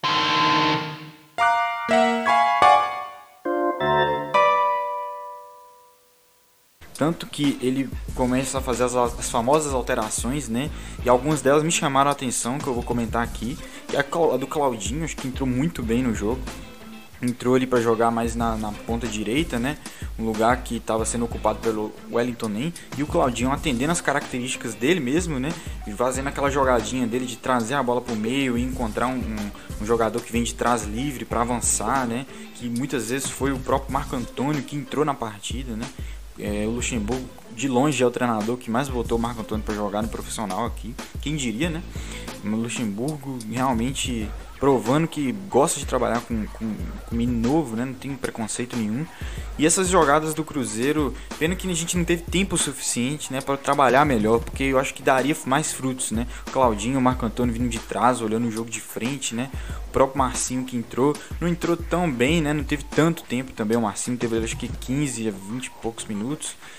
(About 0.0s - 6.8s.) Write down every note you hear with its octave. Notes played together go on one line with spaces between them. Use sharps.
D3 D#3
F5 A#5 D6 F#6
A#3 E5 F#5
F5 G#5 B5 C#6 G#6
D5 F5 F#5 G#5 C#6 D6
D4 F4 C5
D2 F#4 C5 E5 A#5 A6
B4 D5 B5 D6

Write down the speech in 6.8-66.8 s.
tanto que ele começa a fazer as, as, famosas alterações, né? E algumas delas me chamaram a atenção, que eu vou comentar aqui. Que é a do Claudinho, acho que entrou muito bem no jogo. Entrou ali para jogar mais na, na, ponta direita, né? Um lugar que estava sendo ocupado pelo Wellington Nem. E o Claudinho atendendo as características dele mesmo, né? E fazendo aquela jogadinha dele de trazer a bola para o meio e encontrar um, um, um, jogador que vem de trás livre para avançar, né? Que muitas vezes foi o próprio Marco Antônio que entrou na partida, né? É, o Luxemburgo, de longe, é o treinador que mais botou o Marco Antônio para jogar no profissional aqui. Quem diria, né? O Luxemburgo realmente provando que gosta de trabalhar com, com, com menino novo, né? Não tem preconceito nenhum. E essas jogadas do Cruzeiro, pena que a gente não teve tempo suficiente, né, para trabalhar melhor, porque eu acho que daria mais frutos, né? O Claudinho, o Marco Antônio vindo de trás, olhando o jogo de frente, né? O próprio Marcinho que entrou, não entrou tão bem, né? Não teve tanto tempo também. O Marcinho teve acho que 15 a 20 e poucos minutos